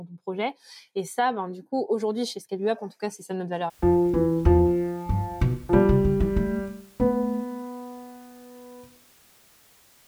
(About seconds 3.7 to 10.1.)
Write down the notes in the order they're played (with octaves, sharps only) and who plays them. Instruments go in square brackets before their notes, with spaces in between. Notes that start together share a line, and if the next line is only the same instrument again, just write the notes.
[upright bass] F2 [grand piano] F3
[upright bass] E2 [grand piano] E3
[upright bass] E2 [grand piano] F3
[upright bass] G2
B2
[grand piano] F3
[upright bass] B2 [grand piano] G3
[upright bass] C3
D3
E3
A3
[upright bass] A3 [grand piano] B3